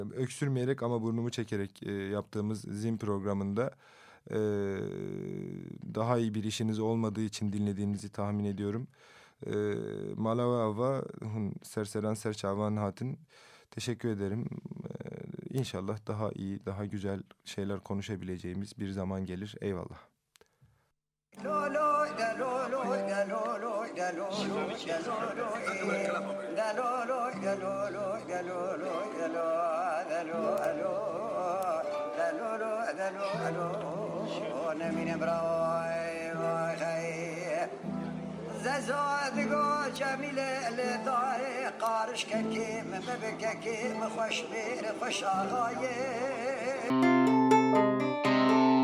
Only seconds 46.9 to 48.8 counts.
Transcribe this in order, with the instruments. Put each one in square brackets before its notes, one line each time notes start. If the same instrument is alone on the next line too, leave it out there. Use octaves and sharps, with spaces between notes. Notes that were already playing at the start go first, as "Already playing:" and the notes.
Already playing: [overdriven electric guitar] C3
[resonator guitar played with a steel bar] F4
A4
A4
G#3
D4
[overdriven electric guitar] C3 [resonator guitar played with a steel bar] G#3
[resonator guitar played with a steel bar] A4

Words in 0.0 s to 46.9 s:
öksürmeyerek ama burnumu çekerek e, yaptığımız zim programında e, daha iyi bir işiniz olmadığı için dinlediğinizi tahmin ediyorum. E, Malava Serseren Serçavan Hatin teşekkür ederim. E, inşallah daha iyi, daha güzel şeyler konuşabileceğimiz bir zaman gelir. Eyvallah. کنه می نبرای وای زاد گو جمیل لدای قارش ککیم ببککیم خوش بیر خوش آقایم